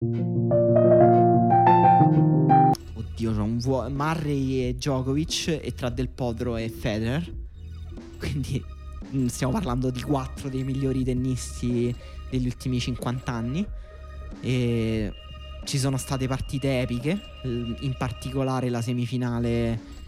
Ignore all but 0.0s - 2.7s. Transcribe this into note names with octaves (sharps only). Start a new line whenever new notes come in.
A#2
F3
A#2
A#2 D5
A#2
D#5
F3
D#5
A#2 F5
F3
A#2
A#2 G5
F3 A5
F3 G5
D#3
D#3
C3
C3 G5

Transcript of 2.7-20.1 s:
oddio, c'è un Murray e Djokovic e tra Del Podro e Federer. Quindi mm, stiamo parlando di quattro dei migliori tennisti degli ultimi 50 anni e ci sono state partite epiche, in particolare la semifinale